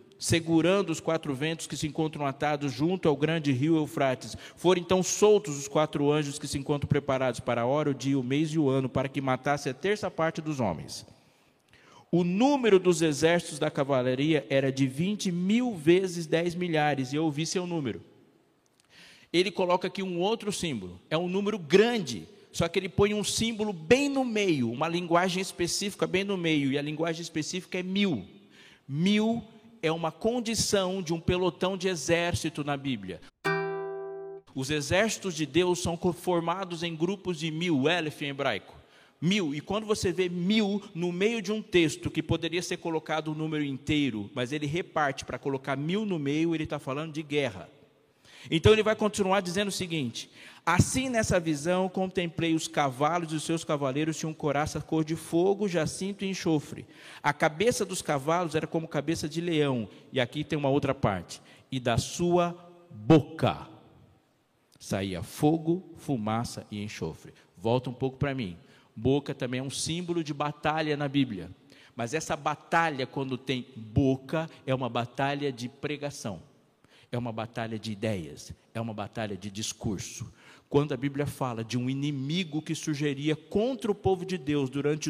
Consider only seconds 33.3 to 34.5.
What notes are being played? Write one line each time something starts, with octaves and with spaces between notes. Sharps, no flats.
E3 G4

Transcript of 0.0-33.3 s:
segurando os quatro ventos que se encontram atados junto ao grande rio Eufrates. Foram então soltos os quatro anjos que se encontram preparados para a hora, o dia, o mês e o ano, para que matasse a terça parte dos homens. O número dos exércitos da cavalaria era de 20 mil vezes 10 milhares, e eu ouvi seu número. Ele coloca aqui um outro símbolo, é um número grande, só que ele põe um símbolo bem no meio, uma linguagem específica bem no meio, e a linguagem específica é mil. Mil é uma condição de um pelotão de exército na Bíblia.